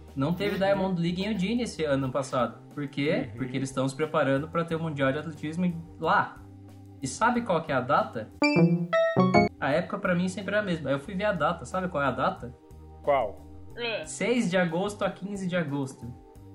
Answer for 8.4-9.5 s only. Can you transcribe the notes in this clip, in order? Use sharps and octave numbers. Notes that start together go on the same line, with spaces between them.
D4 D7 E7
E3 F3
E5 A#6
C3 F#3 C#6
A#1 F2 G#3 F4 C#7